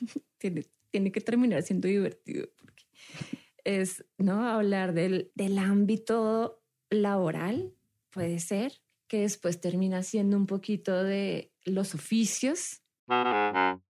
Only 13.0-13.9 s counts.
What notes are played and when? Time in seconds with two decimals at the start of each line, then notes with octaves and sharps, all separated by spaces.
13.10 B2
13.24 B2
13.32 G#2
13.53 F#2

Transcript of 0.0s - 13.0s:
tiene, tiene que terminar siendo divertido porque es no hablar del, del ámbito laboral, puede ser, que después termina siendo un poquito de los oficios